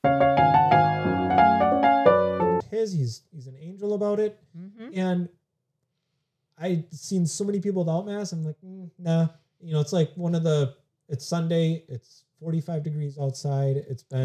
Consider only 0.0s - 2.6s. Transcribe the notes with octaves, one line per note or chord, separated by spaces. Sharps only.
C#3 C#5 F5
C#5 F5
G#1 F5 G#5
F#5 A5
G#1 F5 G#5
F#2
F#5
A3 F5 G#5
D5 F#5
C#4
F5 G#5
F#2 B4 D5
F3 A4